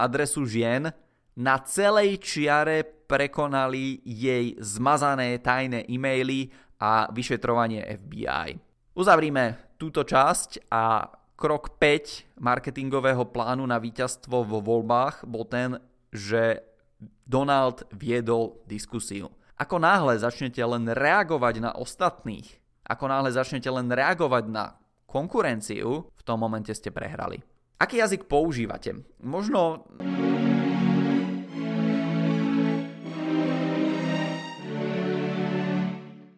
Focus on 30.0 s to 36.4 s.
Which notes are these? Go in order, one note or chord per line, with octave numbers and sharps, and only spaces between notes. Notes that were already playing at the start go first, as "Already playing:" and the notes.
Already playing: D3 F#3 A#3 C#4
F5
B5
E3 A3 C#4 C6
C#6
D6
C#6
E3 G3 C4 D#4 C#6
C#6
A#5
D3 F#3 A3 D4